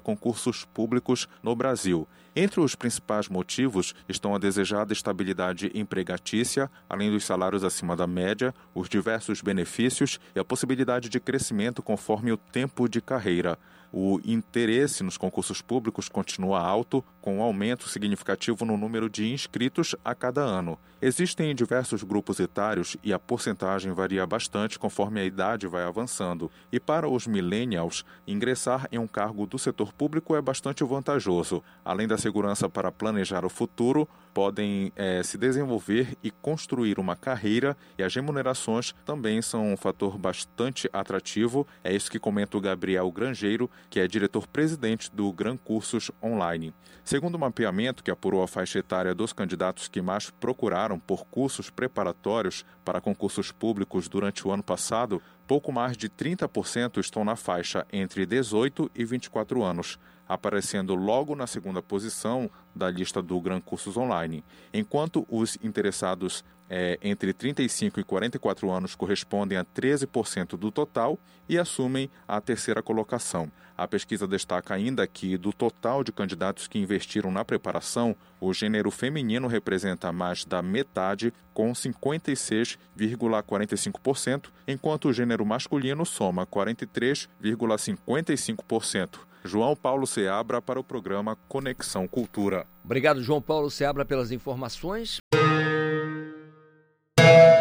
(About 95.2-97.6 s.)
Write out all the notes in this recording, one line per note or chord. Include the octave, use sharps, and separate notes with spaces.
D#3
E3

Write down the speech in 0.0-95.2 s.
concursos públicos no Brasil. Entre os principais motivos estão a desejada estabilidade empregatícia, além dos salários acima da média, os diversos benefícios e a possibilidade de crescimento conforme o tempo de carreira. O interesse nos concursos públicos continua alto, com um aumento significativo no número de inscritos a cada ano. Existem diversos grupos etários e a porcentagem varia bastante conforme a idade vai avançando. E para os millennials, ingressar em um cargo do setor público é bastante vantajoso. Além da segurança para planejar o futuro, podem é, se desenvolver e construir uma carreira e as remunerações também são um fator bastante atrativo. É isso que comenta o Gabriel Grangeiro, que é diretor-presidente do Gran Cursos Online. Segundo o mapeamento que apurou a faixa etária dos candidatos que mais procuraram por cursos preparatórios para concursos públicos durante o ano passado, pouco mais de 30% estão na faixa entre 18 e 24 anos, aparecendo logo na segunda posição da lista do Gran Cursos Online, enquanto os interessados é, entre 35 e 44 anos correspondem a 13% do total e assumem a terceira colocação. A pesquisa destaca ainda que, do total de candidatos que investiram na preparação, o gênero feminino representa mais da metade, com 56,45%, enquanto o gênero masculino soma 43,55%. João Paulo Seabra para o programa Conexão Cultura. Obrigado, João Paulo Seabra, pelas informações.